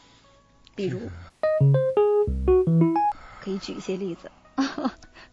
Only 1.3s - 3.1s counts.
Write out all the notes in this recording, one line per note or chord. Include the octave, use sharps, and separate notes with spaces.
D#5
C#3
C5
G#4
C2
F#4
E3
E4
G#5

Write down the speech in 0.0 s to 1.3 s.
比如